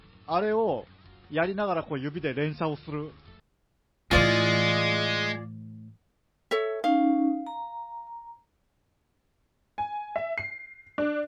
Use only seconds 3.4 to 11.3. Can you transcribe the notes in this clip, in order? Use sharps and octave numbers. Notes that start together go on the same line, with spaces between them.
A2 E3 G#3 F4 D5 D#5
A4 C#5 E5
C#4 D#4 F5
A#5
G#5
E5
C7
D4